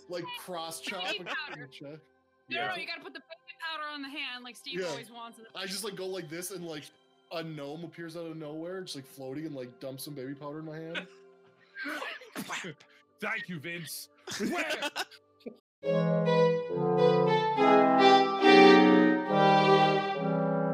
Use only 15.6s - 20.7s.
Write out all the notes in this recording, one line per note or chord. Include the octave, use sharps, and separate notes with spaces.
G#2 E3 G#3 C#5
B4
F2 D3 F3
B4
A4
E3 G#3 C4 G#4
G4
F2 C#3 F#3 B3 D#4 G4
G#2 D#3 G3 G4
C#3 E3 G3 C4